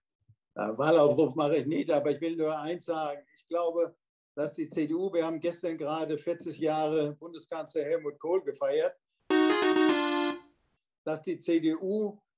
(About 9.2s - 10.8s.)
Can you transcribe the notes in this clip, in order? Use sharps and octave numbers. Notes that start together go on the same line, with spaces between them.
D#4 F#4
F4 G#4
D#4 F#4
D#4 F#4
D4 F4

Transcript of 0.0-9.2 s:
Ja, Wahlaufruf mache ich nicht, aber ich will nur eins sagen. Ich glaube, dass die CDU, wir haben gestern gerade 40 Jahre Bundeskanzler Helmut Kohl gefeiert,